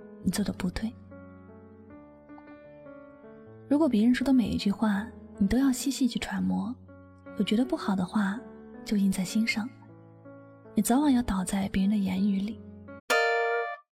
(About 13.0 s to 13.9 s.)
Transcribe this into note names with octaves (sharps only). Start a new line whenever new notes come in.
A#4 D5 D#5 F5